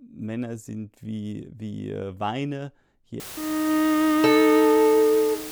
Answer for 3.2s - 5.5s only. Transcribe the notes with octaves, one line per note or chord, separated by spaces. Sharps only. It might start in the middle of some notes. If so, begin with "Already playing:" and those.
D#4
A4